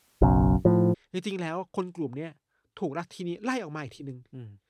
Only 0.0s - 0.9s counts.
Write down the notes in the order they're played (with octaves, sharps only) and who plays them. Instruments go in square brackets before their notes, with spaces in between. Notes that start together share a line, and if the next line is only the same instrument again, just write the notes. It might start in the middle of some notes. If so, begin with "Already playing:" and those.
[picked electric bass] F#1 B1 F#2
A2 F3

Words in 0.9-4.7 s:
จริงๆแล้วคนกลุ่มเนี้ยถูกลัทธินี้ไล่ออกมาอีกทีหนึ่งอืม